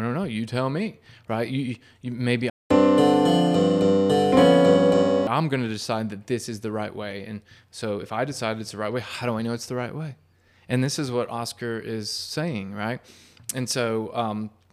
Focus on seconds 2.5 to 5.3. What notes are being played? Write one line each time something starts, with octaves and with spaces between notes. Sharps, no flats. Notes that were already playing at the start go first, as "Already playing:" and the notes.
G2 C4 D4
D3
F3
G2
G2
D3
C4
F3 B3 C#4
G2
G2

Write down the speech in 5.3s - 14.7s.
I'm going to decide that this is the right way. And so if I decide it's the right way, how do I know it's the right way? And this is what Oscar is saying, right? And so um